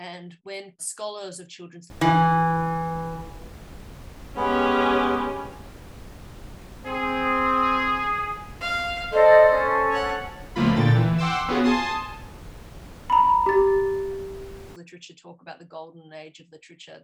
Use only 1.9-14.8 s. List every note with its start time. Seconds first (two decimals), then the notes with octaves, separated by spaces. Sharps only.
2.01 E3
4.36 G#3 B3 C#4 G4
6.86 C4 G#4
8.61 F5
9.12 A4 C5 D5 D#5
9.51 C#4 A4
9.89 C#5 F#5
10.56 C#2 F3 A3 A#3 F4 B5
10.76 A#2 D3 G5 A6
10.95 E3
11.18 F#5 G5 C6 D6 E6
11.48 B3 C#4 F4 F#4 G#4
11.64 G#5 A5 C6 D#6
13.10 A#5 B5
13.46 G4 A6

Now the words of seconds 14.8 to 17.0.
literature talk about the golden age of literature